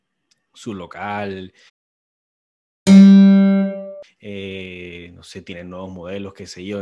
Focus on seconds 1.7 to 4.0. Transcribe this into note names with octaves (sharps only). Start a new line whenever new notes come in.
G3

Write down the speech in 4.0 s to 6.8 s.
eh, no sé, tienen nuevos modelos, qué sé yo.